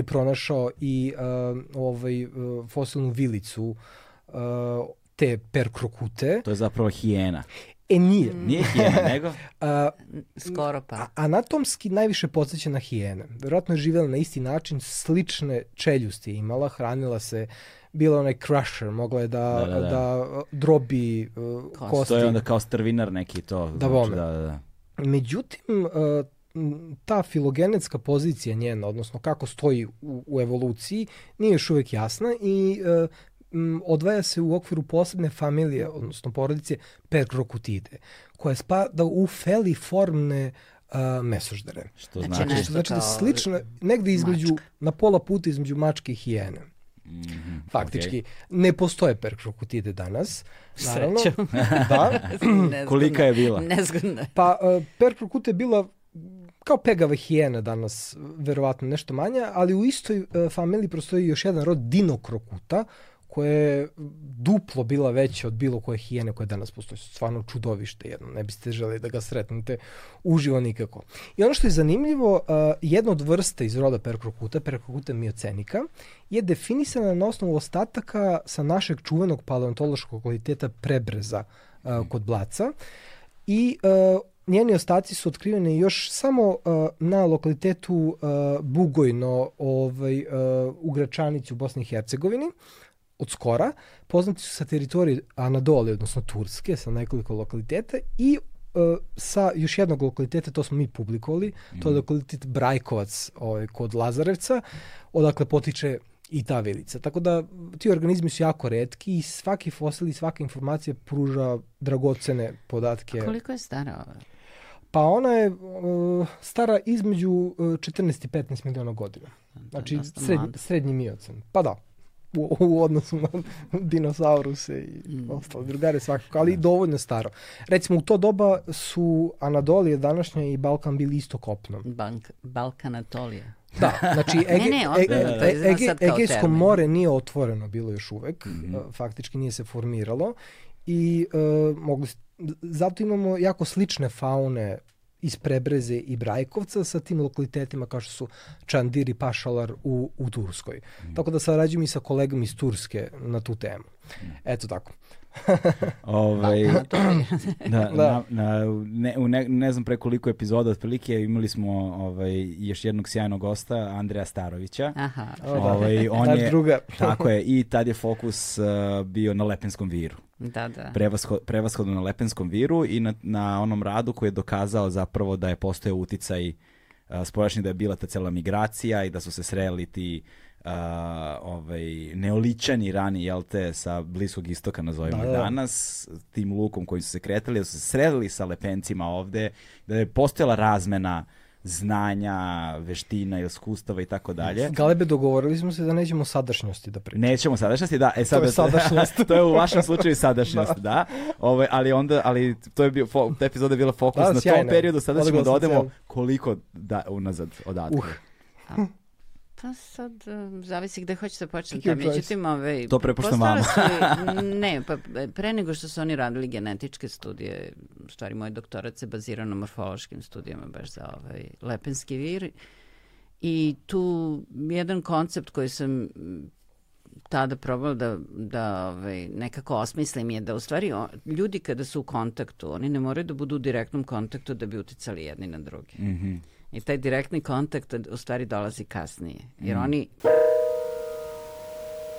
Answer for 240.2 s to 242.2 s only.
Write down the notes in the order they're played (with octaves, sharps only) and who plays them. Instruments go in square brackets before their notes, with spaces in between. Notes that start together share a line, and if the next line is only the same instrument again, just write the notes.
[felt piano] A#4 B4 D#5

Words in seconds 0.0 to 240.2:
pronašao i uh, ovaj uh, fosilnu vilicu uh, te perkrokute. To je zapravo hijena. E nije. Mm. Nije hijena, nego? A, Skoro pa. Anatomski najviše podsjeća na hijene. Verovatno je živjela na isti način, slične čeljusti imala, hranila se, bila onaj crusher, mogla je da, da, da, da. da drobi uh, kosti. To je onda kao strvinar neki to. Da, znači, da, da, da. Međutim, uh, ta filogenetska pozicija njena, odnosno kako stoji u, u evoluciji, nije još uvek jasna i uh, odvaja se u okviru posebne familije, odnosno porodice Perkrokutide, koja spada u feliformne uh, mesoždere. Što znači? Znači, nešto znači da slično, negde između, mačka. na pola puta između mačke i hijene. Mm -hmm, Faktički, okay. ne postoje perkrokutide danas. Naravno, da. Kolika je bila? Nezgodno. Pa, uh, perkrokute je bila kao pegava hijena danas, verovatno nešto manja, ali u istoj uh, familiji prostoji još jedan rod dinokrokuta, koja je duplo bila veća od bilo koje hijene koje danas postoji. Stvarno čudovište jedno, ne biste želi da ga sretnete uživo nikako. I ono što je zanimljivo, uh, jedna od vrsta iz roda perkrokuta, perkrokuta miocenika, je definisana na osnovu ostataka sa našeg čuvenog paleontološkog kvaliteta prebreza uh, kod Blaca i uh, njeni ostaci su otkriveni još samo uh, na lokalitetu uh, Bugojno ovaj, uh, u Gračanici u Bosni i Hercegovini od skora. Poznati su sa teritorije Anadole, odnosno Turske, sa nekoliko lokaliteta i uh, sa još jednog lokaliteta, to smo mi publikovali, mm. to je mhm. lokalitet Brajkovac ovaj, kod Lazarevca, odakle potiče i ta vilica. Tako da ti organizmi su jako redki i svaki fosil i svaka informacija pruža dragocene podatke. A koliko je stara ova? Pa ona je uh, stara između uh, 14 i 15 miliona godina. Znači sred, srednji miocen. Pa da. u, u odnosu na dinosauruse i mm. ostale drugare svakako, ali da. dovoljno staro. Recimo u to doba su Anadolije današnja i Balkan bili isto kopnom. Bank, Balkanatolija. Da, znači Ege, ne, ne, Ege, da, da, da. Ege, Egejsko termin. more nije otvoreno bilo još uvek, mm -hmm. faktički nije se formiralo i uh, mogli, zato imamo jako slične faune iz Prebreze i Brajkovca sa tim lokalitetima kao što su Čandir i Pašalar u, u Turskoj. Mm. Tako da sarađujem i sa kolegom iz Turske na tu temu. Mm. Eto tako. ovaj, da, da. Na, na, ne, u ne, ne znam pre koliko epizoda otprilike imali smo ovaj, još jednog sjajnog gosta, Andreja Starovića. Aha. Ovaj, on je, druga. tako je, i tad je fokus uh, bio na Lepenskom viru. Da, da. Prevasko, prevashodno na Lepenskom viru i na, na onom radu koji je dokazao zapravo da je postoje uticaj uh, spoljašnji da je bila ta cela migracija i da su se sreli ti uh, uh, ovaj, neoličani rani, jel te, sa Bliskog istoka, nazovimo da, da. danas, tim lukom kojim su se kretali, da su se sredili sa lepencima ovde, da je postojala razmena znanja, veština, iskustava i tako dalje. Galebe, dogovorili smo se da nećemo sadašnjosti da pričamo. Nećemo sadašnjosti, da. E sad, to je sadašnjost. to je u vašem slučaju sadašnjost, da. da. Ove, ovaj, ali onda, ali to je bio, ta epizoda je bila fokus da, na sjajno. tom periodu, sada ćemo da odemo koliko da, unazad odatle. Uh. Pa sad, e, zavisi gde hoćete da počnete. Međutim, ove, to prepuštam vama. ne, pa pre nego što su oni radili genetičke studije, u stvari moj doktorat se bazira na morfološkim studijama baš za ovaj lepenski vir. I tu jedan koncept koji sam tada probala da, da ovaj, nekako osmislim je da u stvari o, ljudi kada su u kontaktu, oni ne moraju da budu u direktnom kontaktu da bi uticali jedni na druge. Mm -hmm. I taj direktni kontakt u stvari dolazi kasnije. Jer mm. oni